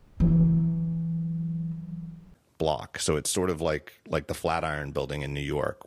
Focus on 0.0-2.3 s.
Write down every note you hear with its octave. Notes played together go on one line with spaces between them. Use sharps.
E3 F#3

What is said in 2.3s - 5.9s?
block. So it's sort of like like the flatiron building in new york